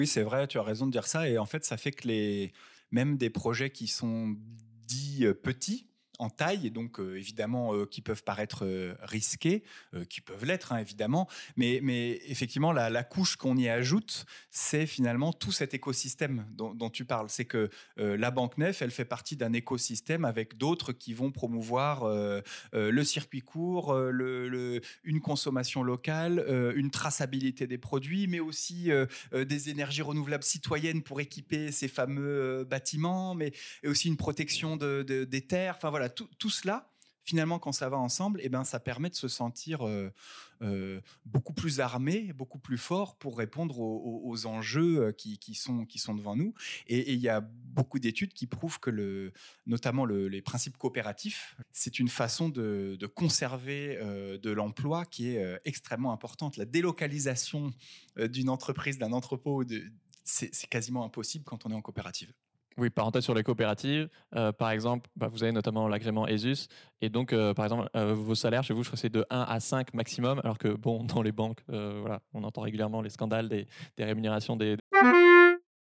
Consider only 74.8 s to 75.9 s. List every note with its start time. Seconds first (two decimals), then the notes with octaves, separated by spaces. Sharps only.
74.94 G4
75.03 B3
75.12 F4